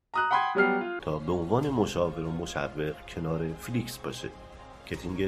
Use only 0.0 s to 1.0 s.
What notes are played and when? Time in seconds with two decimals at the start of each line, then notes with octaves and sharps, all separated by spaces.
0.14 A#5 D#6 F#6
0.31 F#5 G5 B5 C6 D#6 G#6
0.55 F#3 G3 B3 G4 F6 C7
0.81 F4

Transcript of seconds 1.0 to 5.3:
تا به عنوان مشاور و مشوق کنار فلیکس باشه. کتینگر